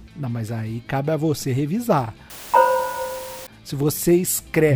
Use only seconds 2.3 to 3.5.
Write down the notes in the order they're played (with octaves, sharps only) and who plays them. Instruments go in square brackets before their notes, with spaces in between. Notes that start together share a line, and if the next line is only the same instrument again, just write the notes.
[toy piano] C5 C#5 A#5 B5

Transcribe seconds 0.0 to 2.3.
Não, mas aí cabe a você revisar.